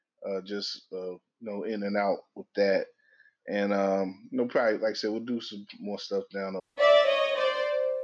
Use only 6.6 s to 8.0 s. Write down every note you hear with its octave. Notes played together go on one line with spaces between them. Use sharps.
D5 E5
C#5 D#5
C5 D5